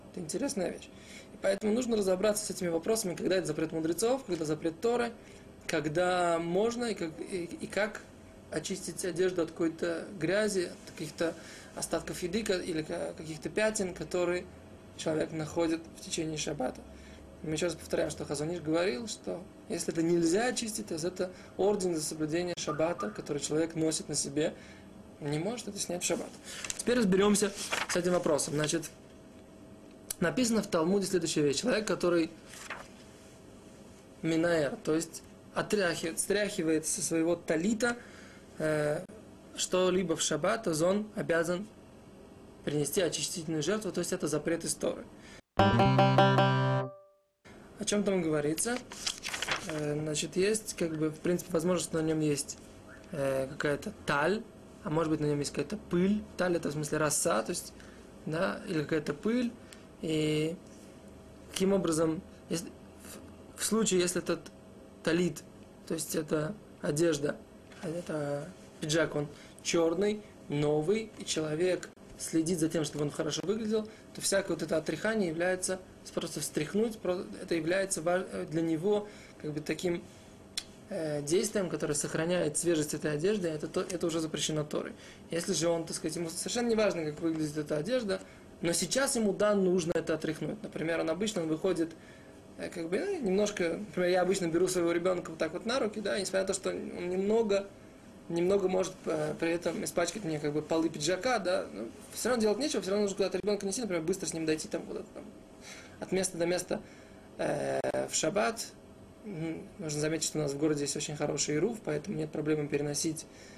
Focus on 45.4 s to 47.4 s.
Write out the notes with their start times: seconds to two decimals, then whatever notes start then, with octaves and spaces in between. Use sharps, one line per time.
45.59 G#2 G3
45.73 A#2
45.79 G3
45.85 C3
45.99 G3
46.18 G3
46.38 G3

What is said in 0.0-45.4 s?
Это интересная вещь. И поэтому нужно разобраться с этими вопросами, когда это запрет мудрецов, когда запрет Торы, когда можно и как, и, и как очистить одежду от какой-то грязи, от каких-то остатков еды или каких-то пятен, которые человек находит в течение шаббата. Мы еще раз повторяем, что Хазаниш говорил, что если это нельзя очистить, то это орден за соблюдение шаббата, который человек носит на себе, не может это снять в шаббат. Теперь разберемся с этим вопросом. Значит, написано в Талмуде следующая вещь. Человек, который минаэр, то есть отряхивает, стряхивает со своего талита э, что-либо в шаббат, то он обязан принести очистительную жертву, то есть это запрет истории.